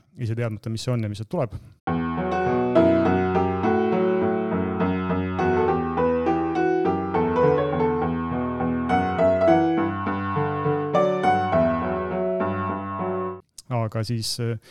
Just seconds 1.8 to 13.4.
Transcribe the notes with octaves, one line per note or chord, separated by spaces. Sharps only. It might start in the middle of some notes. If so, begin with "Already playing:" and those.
E2
F#3
F#4
B2
F#2 E4
F#2 F#4
F#2 G4
A2 F#4
F#3
A2
F#2
F#2
F#2
E2 F#4
A4
E2 G4
E2 B4
E3 G4
E3 F#4
F#2 G4
E2 A4
B4
D3
C#5
E2
A4
E2
B2
E2
F#2 F#5
F#2 E5
E5
E3 F#5
G2
G2
D3
D3
F#3 D5
G2 F#5
E2 E5
F#3
F#3
G2
G2
F#3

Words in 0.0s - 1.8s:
ise teadmata, mis see on ja mis sealt tuleb.